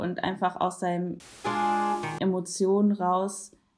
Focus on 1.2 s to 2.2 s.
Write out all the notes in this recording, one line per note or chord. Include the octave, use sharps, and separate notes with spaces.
G#3 D4 F4 G#4
D#3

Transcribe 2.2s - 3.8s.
Emotionen raus